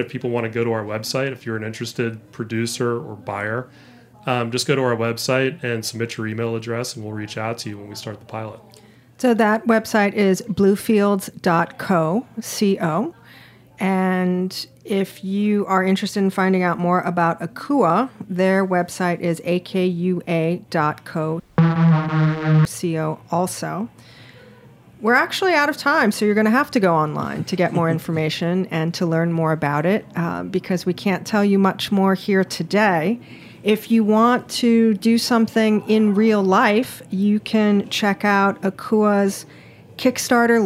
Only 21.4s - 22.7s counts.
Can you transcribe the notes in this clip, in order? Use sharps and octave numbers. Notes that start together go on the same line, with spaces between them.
E3
E3
D#3
D#3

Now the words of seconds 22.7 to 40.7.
C-O also. We're actually out of time, so you're going to have to go online to get more information and to learn more about it uh, because we can't tell you much more here today. If you want to do something in real life, you can check out Akua's Kickstarter